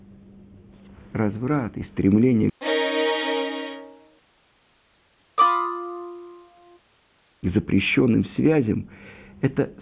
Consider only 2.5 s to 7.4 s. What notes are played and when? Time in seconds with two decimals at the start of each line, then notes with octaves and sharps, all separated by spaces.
2.62 C#4 D#4 A#4
5.38 F4 B5 D6 D#6